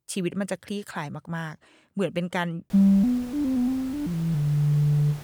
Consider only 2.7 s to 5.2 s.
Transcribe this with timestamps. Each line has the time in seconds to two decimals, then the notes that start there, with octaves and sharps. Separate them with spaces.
2.73 G3
3.03 B3
3.33 D4
3.44 C4
3.56 B3
3.68 C4
3.93 D4
4.06 F3
4.13 E3
4.34 D3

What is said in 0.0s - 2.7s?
ชีวิตมันจะคลี่คลายมาก ๆ เหมือนเป็นการ